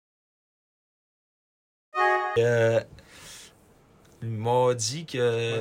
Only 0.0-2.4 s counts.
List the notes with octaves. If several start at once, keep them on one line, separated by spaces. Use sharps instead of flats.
F#4 G#4 D#5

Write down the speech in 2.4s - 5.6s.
euh, il m'a dit que.